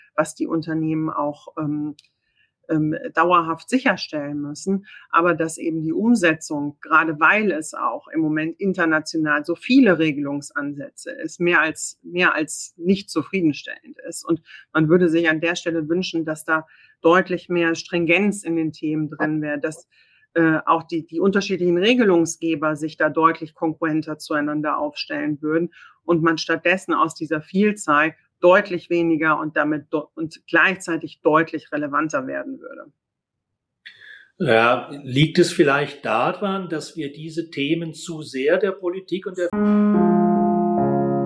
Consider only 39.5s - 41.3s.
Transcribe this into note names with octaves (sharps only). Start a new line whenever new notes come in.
G#3
F3
F3
C#3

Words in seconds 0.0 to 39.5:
was die Unternehmen auch ähm, ähm, dauerhaft sicherstellen müssen, aber dass eben die Umsetzung, gerade weil es auch im Moment international so viele Regelungsansätze ist, mehr als, mehr als nicht zufriedenstellend ist. Und man würde sich an der Stelle wünschen, dass da deutlich mehr Stringenz in den Themen drin wäre, dass äh, auch die, die unterschiedlichen Regelungsgeber sich da deutlich konkurrenter zueinander aufstellen würden und man stattdessen aus dieser Vielzahl deutlich weniger und damit und gleichzeitig deutlich relevanter werden würde. Ja, liegt es vielleicht daran, dass wir diese Themen zu sehr der Politik und der